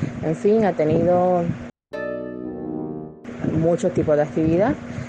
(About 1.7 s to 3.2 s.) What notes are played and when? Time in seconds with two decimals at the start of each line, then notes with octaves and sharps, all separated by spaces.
1.93 B1 A4 D5 D#5
2.42 D#2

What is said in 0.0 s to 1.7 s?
En fin, ha tenido